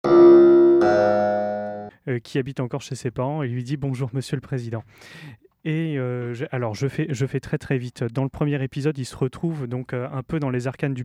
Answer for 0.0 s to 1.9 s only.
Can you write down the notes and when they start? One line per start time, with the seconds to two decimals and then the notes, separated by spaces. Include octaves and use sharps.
0.05 C#2
0.82 G#2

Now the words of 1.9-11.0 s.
qui habite encore chez ses parents, et lui dit Bonjour, monsieur le président. Et euh, alors, je fais, je fais très très vite. Dans le premier épisode, il se retrouve donc euh, un peu dans les arcanes du